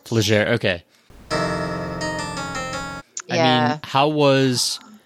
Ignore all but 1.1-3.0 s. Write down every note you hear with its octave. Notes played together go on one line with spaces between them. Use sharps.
F2 C3 D#3 E4
D#4
D4
C#4
C4
C#4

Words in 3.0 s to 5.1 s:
I Yeah. mean, how was